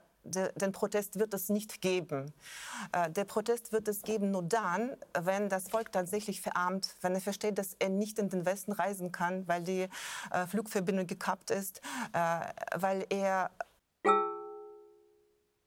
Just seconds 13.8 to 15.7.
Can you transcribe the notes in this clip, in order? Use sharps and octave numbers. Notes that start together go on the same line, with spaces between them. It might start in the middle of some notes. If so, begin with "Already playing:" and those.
F4 G#4 G5 A5 E6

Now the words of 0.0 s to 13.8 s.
äh, den Protest wird es nicht geben. Äh, der Protest wird es geben nur dann, wenn das Volk tatsächlich verarmt, wenn er versteht, dass er nicht in den Westen reisen kann, weil die äh, Flugverbindung gekappt ist, äh, weil er